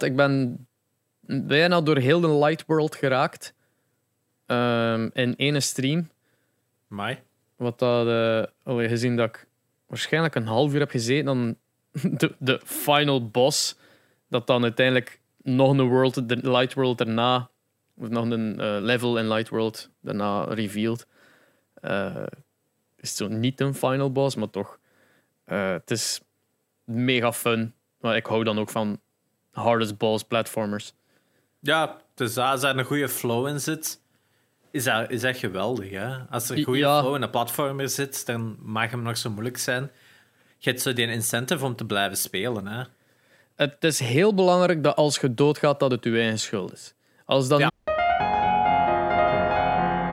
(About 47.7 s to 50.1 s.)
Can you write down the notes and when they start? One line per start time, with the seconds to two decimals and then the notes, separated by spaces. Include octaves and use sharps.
47.88 D#5
47.98 F5
48.10 F#5
48.20 F#1 G#5
48.33 G#5
48.42 F#1 F#5
48.65 F2 F5
48.87 F3 D#5
49.10 F#1 F5
49.18 D#5
49.28 F#1 F5
49.51 G#5
49.55 F2 F#5
49.78 F3